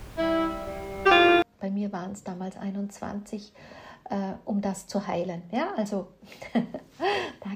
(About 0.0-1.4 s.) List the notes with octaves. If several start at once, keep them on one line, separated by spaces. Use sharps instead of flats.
G3 E4
G3
G4
A2 F4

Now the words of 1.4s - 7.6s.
Bei mir waren es damals 21, äh, um das zu heilen. Ja, also da